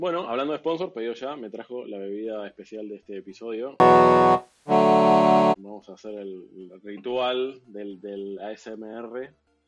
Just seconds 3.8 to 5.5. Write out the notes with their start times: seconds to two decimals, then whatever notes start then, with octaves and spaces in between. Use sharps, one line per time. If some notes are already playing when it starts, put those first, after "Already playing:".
Already playing: E2 B2 F#3 B3 F#4
4.68 D3 F#3 A3